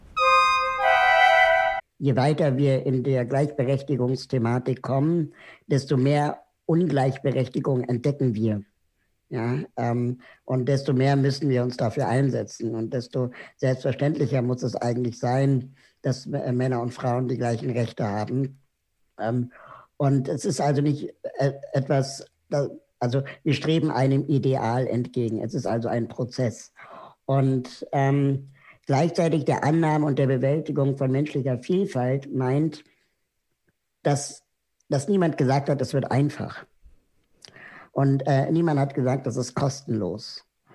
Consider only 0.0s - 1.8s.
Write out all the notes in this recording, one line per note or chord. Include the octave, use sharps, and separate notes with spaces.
C5 D#6
E5 F#5 G5 B5